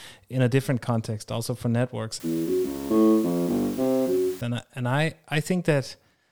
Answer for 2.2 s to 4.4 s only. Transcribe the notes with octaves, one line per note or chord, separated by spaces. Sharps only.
E2
F#2
C#2
A2
F2
G1
C3
F#2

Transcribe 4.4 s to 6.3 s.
And, and I, I think that